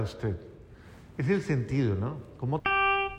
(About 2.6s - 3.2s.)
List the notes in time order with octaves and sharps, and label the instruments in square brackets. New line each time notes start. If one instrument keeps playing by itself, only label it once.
[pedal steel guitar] G4